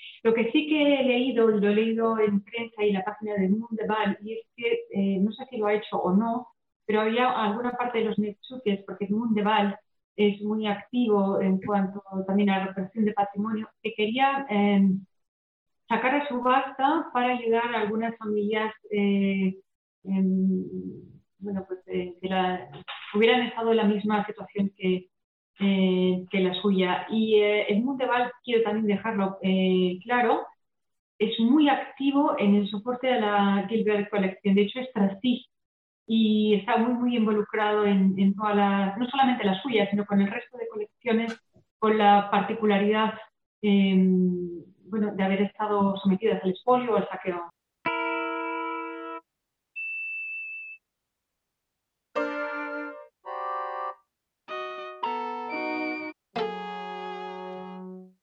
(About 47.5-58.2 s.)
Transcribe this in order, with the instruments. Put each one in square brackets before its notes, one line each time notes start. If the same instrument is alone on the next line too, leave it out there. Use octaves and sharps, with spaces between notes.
[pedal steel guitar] E4 A#4
[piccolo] E7
[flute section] D4 F6 [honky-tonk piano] A#4 C5 D5
[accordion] F#4 G4 C5 D5 A#5 B5
[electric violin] F#4 D#5
[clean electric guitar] B3 A#5 [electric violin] A4
[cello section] D#4 [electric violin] F#4 D7
[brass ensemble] F#3 [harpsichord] A#3 A4 [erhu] G#4